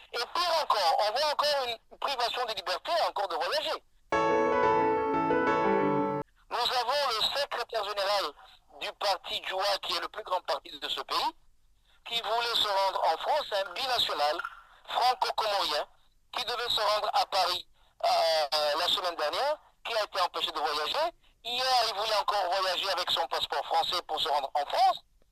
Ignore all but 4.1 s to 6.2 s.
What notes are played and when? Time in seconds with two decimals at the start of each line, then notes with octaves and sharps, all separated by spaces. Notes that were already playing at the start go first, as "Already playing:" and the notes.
4.12 E3 A4 C#5
4.29 B3
4.46 B3
4.52 B4
4.63 E3 A4
4.80 C#4
4.97 C#4
5.13 E3 A4
5.30 B3 B4
5.47 E3 A4 C#5
5.64 G3
5.81 D3
5.98 D3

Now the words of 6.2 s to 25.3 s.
Nous avons le secrétaire général du parti Joua, qui est le plus grand parti de ce pays, qui voulait se rendre en France, un binational franco-comorien, qui devait se rendre à Paris euh, la semaine dernière, qui a été empêché de voyager. Hier, il voulait encore voyager avec son passeport français pour se rendre en France.